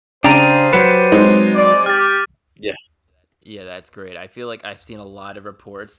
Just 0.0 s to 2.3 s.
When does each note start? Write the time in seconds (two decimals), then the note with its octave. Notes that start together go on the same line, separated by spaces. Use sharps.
0.24 C#3 D4 G4 C5 G5 A#5 A6 D#7
0.73 F#3 B4 C#7 E7
1.12 G#3 C4 D#4
1.55 D5
1.86 G4 F6 A6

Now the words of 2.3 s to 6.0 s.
Yeah, Yeah, that's great. I feel like I've seen a lot of reports